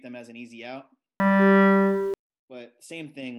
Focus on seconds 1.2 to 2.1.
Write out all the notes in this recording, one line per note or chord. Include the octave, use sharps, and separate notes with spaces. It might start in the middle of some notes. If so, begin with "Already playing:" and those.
Already playing: G3
G4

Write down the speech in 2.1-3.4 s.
But same thing,